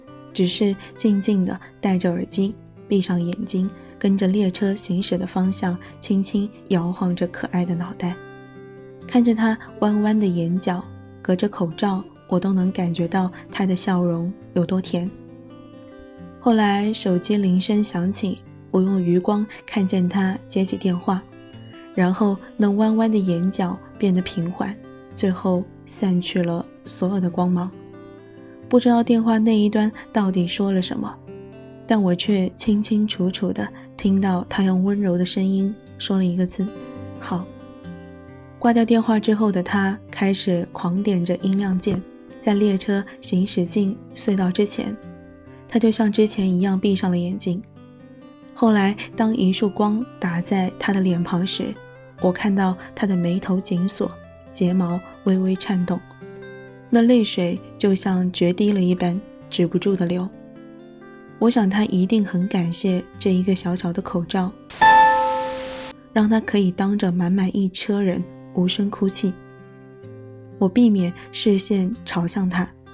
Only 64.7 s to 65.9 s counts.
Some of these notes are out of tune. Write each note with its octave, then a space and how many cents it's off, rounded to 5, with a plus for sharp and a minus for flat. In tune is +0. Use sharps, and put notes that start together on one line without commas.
C4 +0 A5 +0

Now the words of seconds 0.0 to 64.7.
只是静静地戴着耳机，闭上眼睛，跟着列车行驶的方向，轻轻摇晃着可爱的脑袋，看着他弯弯的眼角，隔着口罩，我都能感觉到他的笑容有多甜。后来手机铃声响起，我用余光看见他接起电话，然后那弯弯的眼角变得平缓，最后散去了所有的光芒。不知道电话那一端到底说了什么，但我却清清楚楚地听到他用温柔的声音说了一个字：“好。”挂掉电话之后的他开始狂点着音量键，在列车行驶进隧道之前，他就像之前一样闭上了眼睛。后来，当一束光打在他的脸庞时，我看到他的眉头紧锁，睫毛微微颤动。那泪水就像决堤了一般，止不住的流。我想他一定很感谢这一个小小的口罩，